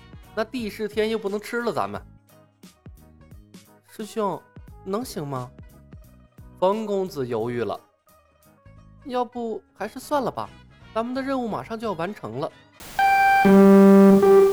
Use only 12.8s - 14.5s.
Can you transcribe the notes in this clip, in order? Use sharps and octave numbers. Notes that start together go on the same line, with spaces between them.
G5
G3
G4